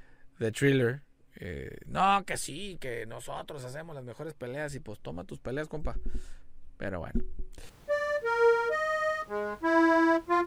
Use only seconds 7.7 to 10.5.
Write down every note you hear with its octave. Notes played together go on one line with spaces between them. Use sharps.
D5
A#4
D#5
G#3
E4
F4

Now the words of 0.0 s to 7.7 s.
de Thriller. Eh, no, que sí, que nosotros hacemos las mejores peleas. Y pues toma tus peleas, compa. Pero bueno.